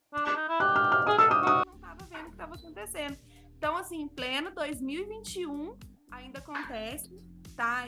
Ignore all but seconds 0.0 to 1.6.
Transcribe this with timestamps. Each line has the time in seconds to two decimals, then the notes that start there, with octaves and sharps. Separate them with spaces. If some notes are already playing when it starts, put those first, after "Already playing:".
0.13 D4
0.26 D4
0.36 D#4
0.49 E4
0.60 G4 F#6
0.76 F6
0.92 F6
1.07 G#4 D#6
1.18 A4 E6
1.30 G4 D#6
1.42 F#4
1.47 D#6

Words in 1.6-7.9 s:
não estava estava acontecendo. Então, assim, em pleno 2021 ainda acontece, tá?